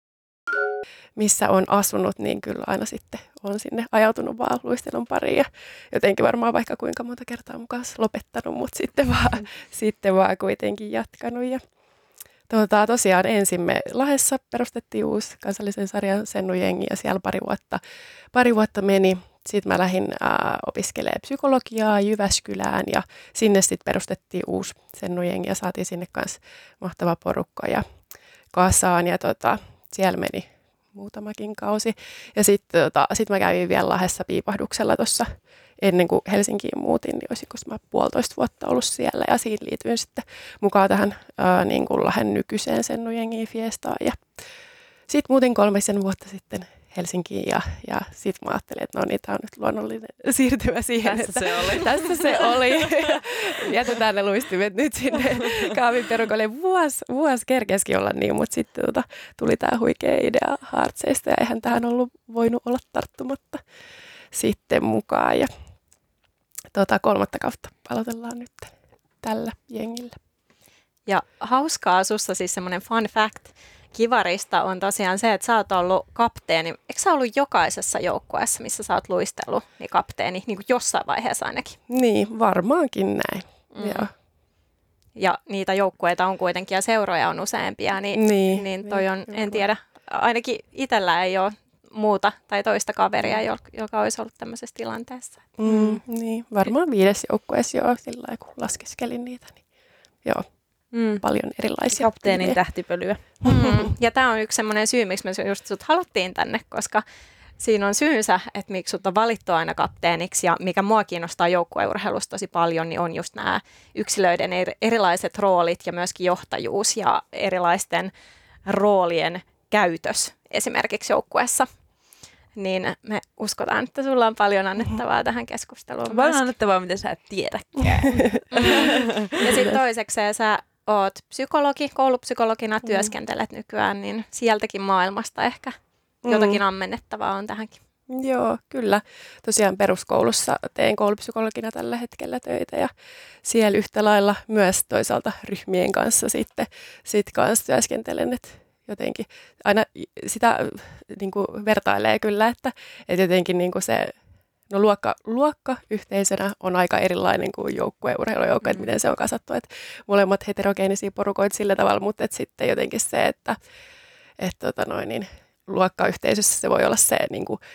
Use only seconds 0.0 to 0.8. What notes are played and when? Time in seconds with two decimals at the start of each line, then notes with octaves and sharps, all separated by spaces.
0.47 F6
0.52 G#4 C#5 F#5 F#6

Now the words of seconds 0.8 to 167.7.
missä on asunut, niin kyllä aina sitten on sinne ajautunut vaan luistelun pariin ja jotenkin varmaan vaikka kuinka monta kertaa mukaan lopettanut, mutta sitten vaan, mm. sitten vaan kuitenkin jatkanut ja Tuota, tosiaan ensin me Lahdessa perustettiin uusi kansallisen sarjan Sennu-jengi ja siellä pari vuotta, pari vuotta meni. Sitten mä lähdin äh, opiskelemaan psykologiaa Jyväskylään ja sinne sitten perustettiin uusi Sennu-jengi ja saatiin sinne kanssa mahtava porukka ja kasaan ja tota, siellä meni muutamakin kausi. Ja sitten tota, sit mä kävin vielä Lahdessa piipahduksella tuossa ennen kuin Helsinkiin muutin, niin olisiko mä puolitoista vuotta ollut siellä ja siinä liityin sitten mukaan tähän ää, niin kuin Lahden nykyiseen Sennujengiin Fiestaan ja sitten muutin kolmisen vuotta sitten Helsinkiin ja, ja sitten mä ajattelin, että no niin, tämä on nyt luonnollinen siirtymä siihen. Tässä että, se oli. Tässä se oli. Jätetään ne luistimet nyt sinne kaavin perukolle. Vuosi, vuosi kerkeskin olla niin, mutta sitten tota, tuli tämä huikea idea Hartseista ja eihän tähän ollut voinut olla tarttumatta sitten mukaan. Ja tota, kolmatta kautta aloitellaan nyt tällä jengillä. Ja hauskaa sussa siis semmoinen fun fact kivarista on tosiaan se, että sä oot ollut kapteeni. Eikö sä ollut jokaisessa joukkueessa, missä sä oot luistellut, niin kapteeni, niin kuin jossain vaiheessa ainakin? Niin, varmaankin näin. Mm. Joo. Ja niitä joukkueita on kuitenkin ja seuroja on useampia, niin, niin, niin toi on, en tiedä, ainakin itsellä ei ole muuta tai toista kaveria, joka olisi ollut tämmöisessä tilanteessa. Mm, niin, varmaan viides joukkueessa jo sillä kun laskeskelin niitä, niin joo, mm. paljon erilaisia. Kapteenin idea. tähtipölyä. Mm. Ja tämä on yksi semmoinen syy, miksi me just sut haluttiin tänne, koska siinä on syynsä, että miksi sut on valittu aina kapteeniksi ja mikä mua kiinnostaa joukkueurheilusta tosi paljon, niin on just nämä yksilöiden erilaiset roolit ja myöskin johtajuus ja erilaisten roolien käytös esimerkiksi joukkueessa niin me uskotaan, että sulla on paljon annettavaa tähän keskusteluun. Paljon annettavaa, mitä sä et tiedäkään. ja sitten toisekseen sä oot psykologi, koulupsykologina mm. työskentelet nykyään, niin sieltäkin maailmasta ehkä mm. jotakin ammennettavaa on tähänkin. Joo, kyllä. Tosiaan peruskoulussa teen koulupsykologina tällä hetkellä töitä ja siellä yhtä lailla myös toisaalta ryhmien kanssa sitten sit kanssa työskentelen, että jotenkin aina sitä niin kuin vertailee kyllä, että, että jotenkin niin kuin se No luokka, luokka yhteisönä on aika erilainen kuin joukkue, urheilujoukko, mm. että miten se on kasattu. Että molemmat heterogeenisia porukoita sillä tavalla, mutta että sitten jotenkin se, että, että tota noin, niin luokkayhteisössä se voi olla se niin kuin